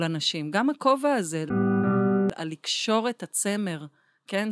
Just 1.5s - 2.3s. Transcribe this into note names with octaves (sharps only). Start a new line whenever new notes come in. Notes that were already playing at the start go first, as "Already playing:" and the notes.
Already playing: A2 G3 B3
B2 G3